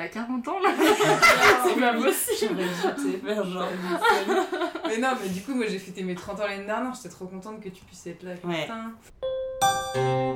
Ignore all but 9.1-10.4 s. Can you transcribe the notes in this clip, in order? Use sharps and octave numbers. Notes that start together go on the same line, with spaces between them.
C5
G5 D6
C3 C4 A#4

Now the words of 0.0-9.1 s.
a 40 ans là C'est pas possible J'aurais dû te faire genre. Mais non, mais du coup, moi j'ai fêté mes 30 ans l'année dernière, j'étais trop contente que tu puisses être là, Ouais.